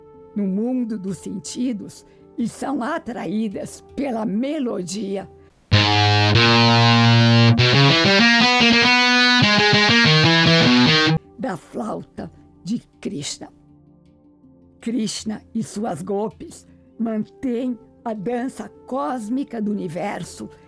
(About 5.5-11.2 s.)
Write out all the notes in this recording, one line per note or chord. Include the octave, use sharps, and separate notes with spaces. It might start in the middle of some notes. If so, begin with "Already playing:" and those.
G#2
A#2
B2
C#3
E3
G3
A#3
B3
A#3
A#3
B3
G#3
G#3
G#3
A#3
D#3
E3
E3
A#2
B2
D#3